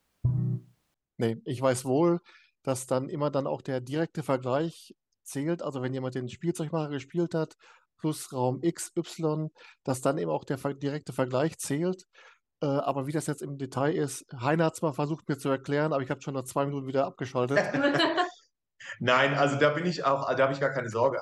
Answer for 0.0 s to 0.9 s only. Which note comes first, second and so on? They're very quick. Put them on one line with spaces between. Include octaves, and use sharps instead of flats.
B2 E3 D#3 F#3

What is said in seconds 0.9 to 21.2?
Nee, ich weiß wohl, dass dann immer dann auch der direkte Vergleich zählt. Also wenn jemand den Spielzeugmacher gespielt hat, plus Raum X, Y, dass dann eben auch der direkte Vergleich zählt. Äh, aber wie das jetzt im Detail ist, Heiner hat es mal versucht mir zu erklären, aber ich habe schon nach zwei Minuten wieder abgeschaltet. Nein, also da bin ich auch, da habe ich gar keine Sorge.